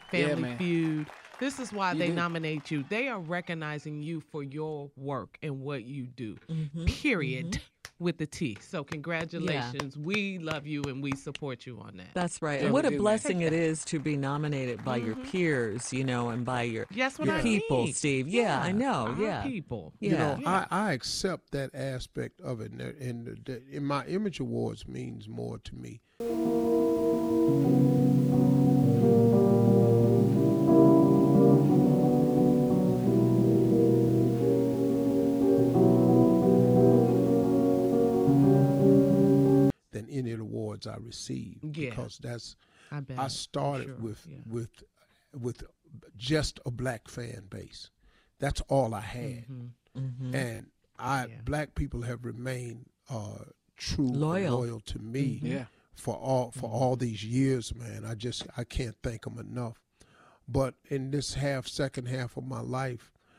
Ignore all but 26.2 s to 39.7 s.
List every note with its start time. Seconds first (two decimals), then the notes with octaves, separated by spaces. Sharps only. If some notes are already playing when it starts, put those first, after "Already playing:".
Already playing: A#3
26.29 E4 A#4
26.45 A#3
26.63 E4 A#4
26.80 A#3
26.97 E4 A#4
27.13 A#3
27.30 E4 A#4
27.48 C#3
27.64 F#3 B3
27.81 C#3
27.98 F#3 B3
28.15 C#3
28.32 F#3 B3
28.48 C#3
28.65 F#3 B3
28.83 A#2
28.99 G3 A#3
29.16 A#2
29.33 G3 A#3
29.50 A#2
29.67 G3 A#3
29.83 A#2
30.00 G3 A#3
30.16 C#3
30.34 G3 A#3 E4
30.50 C#3
30.68 G3 A#3 E4
30.84 C#3
31.01 G3 A#3 E4
31.19 C#3
31.35 G3 A#3 E4
31.52 D3
31.69 F#3 B3 F#4
31.86 D3
32.03 F#3 B3 F#4
32.20 D3
32.36 F#3 B3 F#4
32.54 D3
32.70 F#3 B3 F#4
32.87 B2
33.04 G3 A#3 E4 A#4
33.20 B2
33.37 G3 A#3 E4 A#4
33.54 B2
33.71 G3 A#3 E4 A#4
33.87 B2
34.05 G3 A#3 E4 A#4
34.22 A#3
34.38 C#4 G4 A#4
34.55 A#3
34.73 C#4 G4 A#4
34.89 A#3
35.06 C#4 G4 A#4
35.23 A#3
35.41 C#4 G4 A#4
35.57 B2
35.74 F#3 B3 E4 G4
35.90 B2
36.08 F#3 B3 E4 G4
36.24 B2
36.41 F#3 B3 E4 G4
36.58 B2
36.75 F#3 B3 E4 G4
36.91 A#3
37.09 C#4 F#4
37.26 A#3
37.43 C#4 F#4
37.59 A#3
37.77 C#4 F#4
37.92 A#3
38.10 C#4 F#4
38.27 C#3
38.43 G3 C#4 G4
38.61 C#3
38.77 G3 C#4 G4
38.94 C#3
39.10 G3 C#4 G4
39.28 C#3
39.45 G3 C#4 G4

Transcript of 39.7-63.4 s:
than any of the awards I receive Yeah. because that's I bet. I started Sure, with yeah. with with just a black fan base. That's all I had. Mm-hmm. Mm-hmm. And I yeah. black people have remained uh, true loyal. loyal to me mm-hmm. yeah. for all for all these years, man. I just I can't thank them enough. But in this half second half of my life,